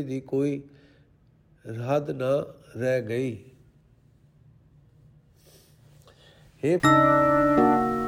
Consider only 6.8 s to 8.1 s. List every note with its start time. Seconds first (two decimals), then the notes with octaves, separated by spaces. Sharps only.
6.83 C#3 D4 D#4 E6 A#6
7.57 A#3 F#4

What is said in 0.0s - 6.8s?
ਦੀ ਕੋਈ ਹੱਦ ਨਾ ਰਹਿ ਗਈ। हे